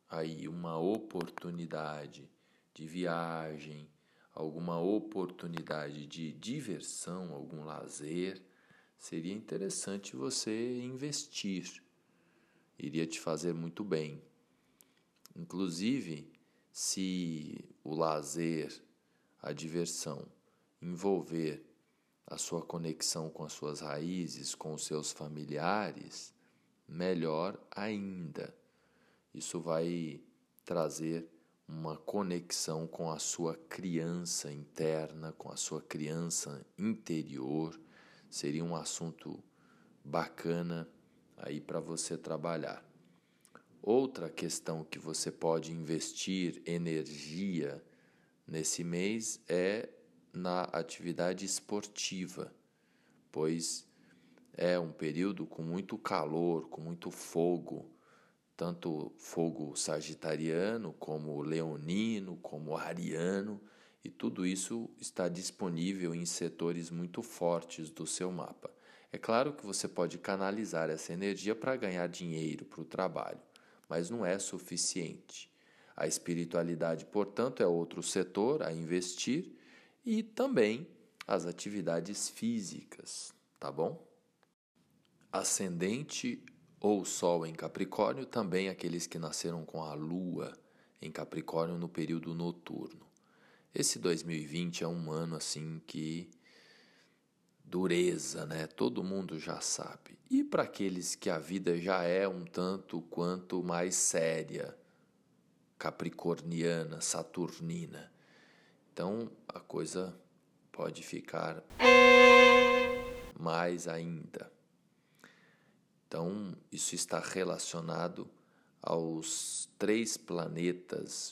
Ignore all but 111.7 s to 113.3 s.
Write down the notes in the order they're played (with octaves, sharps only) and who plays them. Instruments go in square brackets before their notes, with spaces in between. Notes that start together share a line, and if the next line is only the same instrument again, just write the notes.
[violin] B3 C5